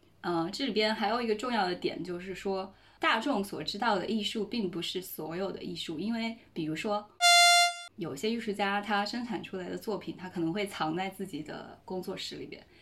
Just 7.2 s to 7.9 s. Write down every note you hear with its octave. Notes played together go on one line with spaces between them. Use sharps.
F5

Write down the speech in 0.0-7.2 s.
嗯，这里边还有一个重要的点，就是说，大众所知道的艺术并不是所有的艺术，因为比如说。